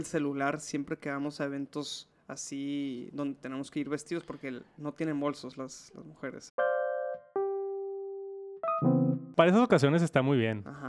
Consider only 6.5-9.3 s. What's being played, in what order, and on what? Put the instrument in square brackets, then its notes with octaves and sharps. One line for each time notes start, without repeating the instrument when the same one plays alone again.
[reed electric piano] C5 D5 F5 G6
G4
E5 D#6
C#3 E3 B3 C4